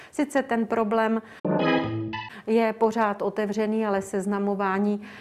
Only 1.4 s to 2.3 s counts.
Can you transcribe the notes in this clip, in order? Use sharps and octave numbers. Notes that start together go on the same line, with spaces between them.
D#3 F3 F#3 G#3 D4
E3 C4 G#4 D#5 G#5 B5
A2
A5 B5